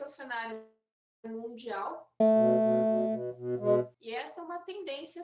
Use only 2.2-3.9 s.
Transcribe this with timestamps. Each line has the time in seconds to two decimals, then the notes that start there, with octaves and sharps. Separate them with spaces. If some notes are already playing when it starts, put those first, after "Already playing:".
Already playing: A3
2.35 B2
2.61 B2
2.86 B2
3.09 B2
3.34 B2
3.58 B2 G#3